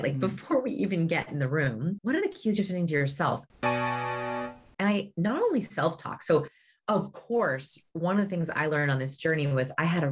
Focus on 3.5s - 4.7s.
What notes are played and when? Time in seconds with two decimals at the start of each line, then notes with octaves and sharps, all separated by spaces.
3.63 B2 D5 G#5 A5 C#6 D#7